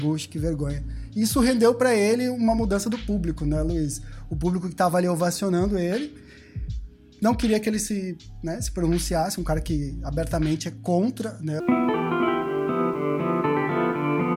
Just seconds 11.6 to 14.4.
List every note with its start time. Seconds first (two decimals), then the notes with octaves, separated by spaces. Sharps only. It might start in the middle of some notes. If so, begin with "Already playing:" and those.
Already playing: F4
11.68 B3 E4
11.89 A4
11.94 E3 G4
12.11 F4
12.20 B3 E4
12.28 G4
12.45 D3
12.69 F3 B3 E4
12.95 D3
13.19 F3 B3 E4
13.44 D3 A4
13.57 G4
13.69 F3 B3 E4 F4 A4
13.95 D3
14.19 F3 B3